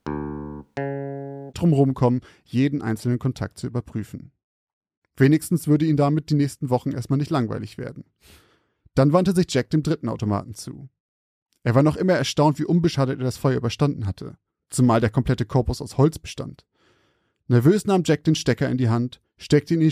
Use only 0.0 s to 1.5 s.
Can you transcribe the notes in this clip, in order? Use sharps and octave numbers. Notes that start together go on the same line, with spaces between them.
D2
C#3